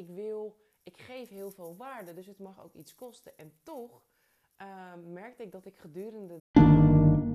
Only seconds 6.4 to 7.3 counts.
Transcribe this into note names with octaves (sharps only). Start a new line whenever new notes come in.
G1 D#3 A#3 D4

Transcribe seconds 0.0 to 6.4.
ik wil, ik geef heel veel waarde, dus het mag ook iets kosten. En toch um, merkte ik dat ik gedurende